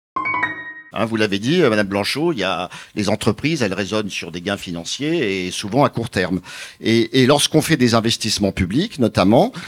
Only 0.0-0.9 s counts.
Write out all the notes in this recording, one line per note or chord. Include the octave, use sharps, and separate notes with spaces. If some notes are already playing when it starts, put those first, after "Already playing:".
C6
C#7
B5
A#6